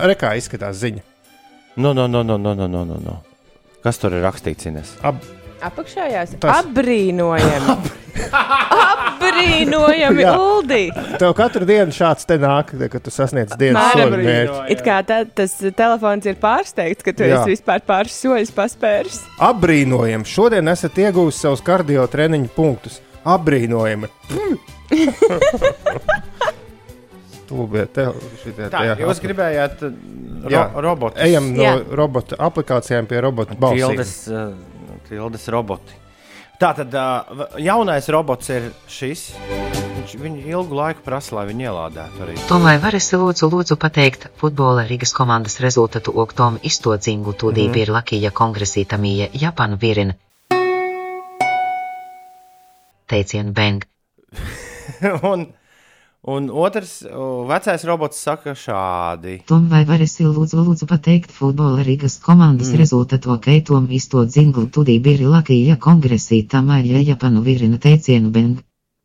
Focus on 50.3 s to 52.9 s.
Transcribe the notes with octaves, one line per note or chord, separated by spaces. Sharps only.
F#4
F#5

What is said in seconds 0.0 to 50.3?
Re, kā izskatās ziņa. No, no, no, no, no, no, no. Kas tur ir rakstīts? Ab, Apakšējās Tas- apbrīnojami. apbrīnojami, Jā. Uldi. tev katru dienu šāds te nāk, kad tu sasniedz dienas mērķi. It kā tā, tas telefons ir pārsteigts, ka tu Jā. esi vispār pāris soļus paspēris. Apbrīnojami. Šodien esat iegūmis savus kardio treniņu punktus. Apbrīnojami. Stulbie, tev šitie Tā, tie jūs gribējāt uh, ro Jā. robotu. Ejam no Jā. robota aplikācijām pie robota balsīm. Tildes, roboti. Tā tad jaunais robots ir šis. Viņš viņu ilgu laiku prasa, lai viņu ielādētu arī. Tomai varēsi lūdzu, lūdzu pateikt futbola Rīgas komandas rezultātu oktom iztodzingu tūdī Mhm. bija Lakija kongresītamīja Japanu virina